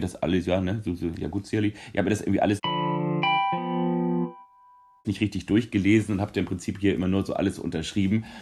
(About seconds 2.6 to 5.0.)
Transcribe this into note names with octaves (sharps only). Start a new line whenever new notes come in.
D3 F3 B5
G5 B5
F3 B3